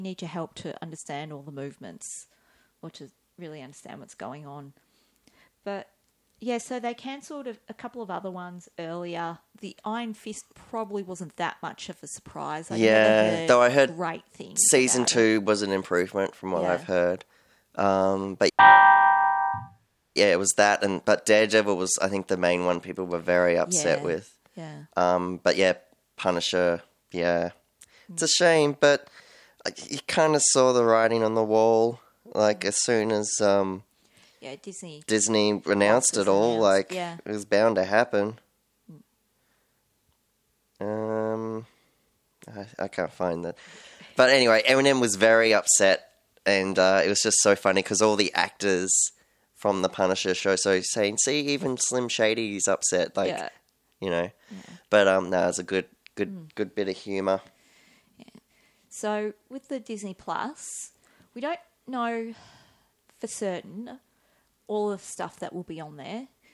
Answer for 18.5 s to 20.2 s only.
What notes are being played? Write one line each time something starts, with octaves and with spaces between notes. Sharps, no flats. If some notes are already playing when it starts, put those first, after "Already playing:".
G5 A#5 B5 D6 G6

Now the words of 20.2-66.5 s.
yeah, it was that, and but Daredevil was, I think, the main one people were very upset Yeah. with. Yeah, Um, but yeah, Punisher, yeah, it's a shame, but like, you kind of saw the writing on the wall. Like as soon as um, yeah, Disney. Disney announced it all, announced, like yeah. it was bound to happen. Um, I, I can't find that, but anyway, Eminem was very upset, and uh, it was just so funny because all the actors from the Punisher show. So saying, see, even Slim Shady's upset. Like, yeah. you know. But um, no, it's a good, good, good bit of humor. Yeah. So with the Disney Plus, we don't know for certain all the stuff that will be on there.